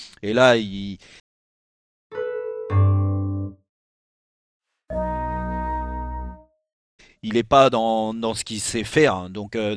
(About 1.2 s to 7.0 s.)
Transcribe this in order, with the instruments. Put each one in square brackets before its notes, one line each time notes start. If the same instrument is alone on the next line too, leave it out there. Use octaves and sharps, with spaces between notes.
[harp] A4 B4
G2 C4 D5
[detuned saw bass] B1 [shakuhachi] D#4 [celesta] D#5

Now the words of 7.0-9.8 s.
il est pas dans, ce qu'il sait faire hein. donc